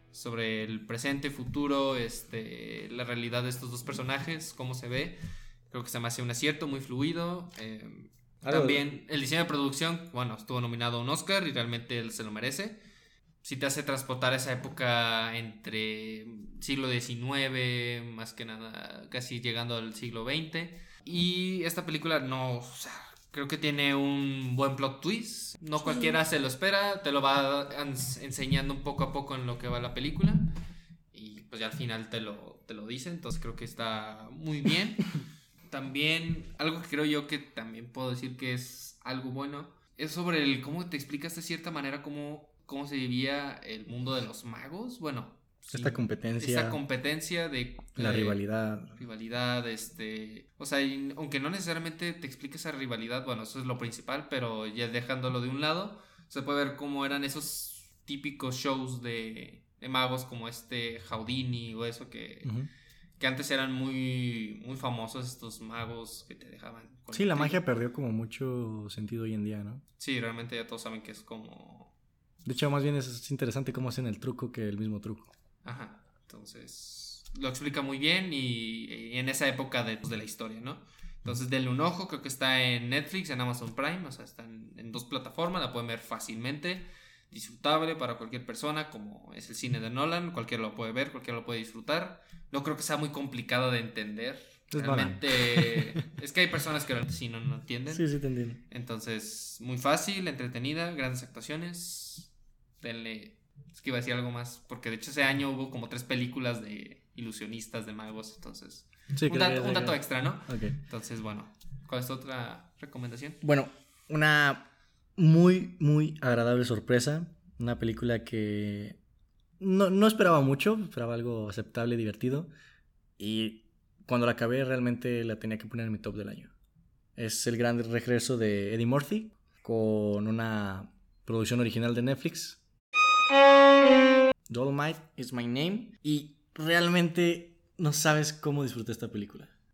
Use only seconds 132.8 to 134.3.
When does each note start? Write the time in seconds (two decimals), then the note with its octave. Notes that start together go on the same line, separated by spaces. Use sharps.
132.95 D#6
133.31 C#4
133.84 C4